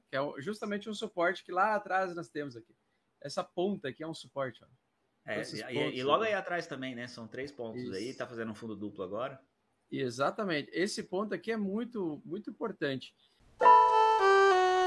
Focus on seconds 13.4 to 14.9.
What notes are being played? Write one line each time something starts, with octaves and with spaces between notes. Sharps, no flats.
A4 B4 E5 B5
A4
G4
F#4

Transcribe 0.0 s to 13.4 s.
Que é justamente um suporte que lá atrás nós temos aqui. Essa ponta aqui é um suporte, ó. É, e, e, logo aí atrás também, né? São três pontos Isso. aí, tá fazendo um fundo duplo agora. Exatamente. Esse ponto aqui é muito, muito importante.